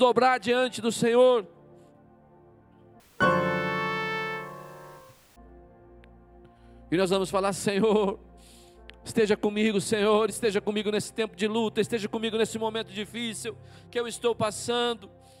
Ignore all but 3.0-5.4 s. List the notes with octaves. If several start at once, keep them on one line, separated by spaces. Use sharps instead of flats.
F#2 D3 F3 A4 C5 C#6 F#6